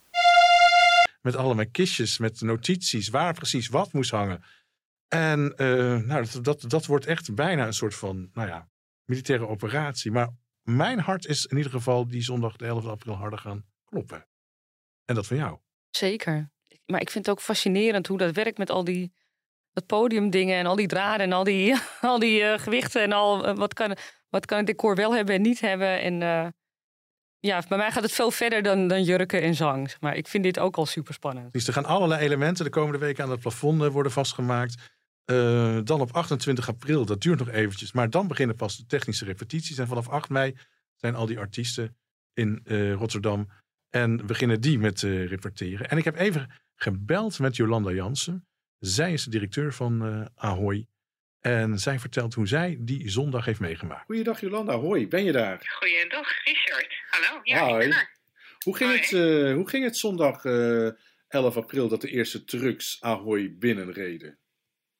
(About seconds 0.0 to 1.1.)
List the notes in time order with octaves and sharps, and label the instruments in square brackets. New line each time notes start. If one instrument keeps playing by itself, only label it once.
[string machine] F5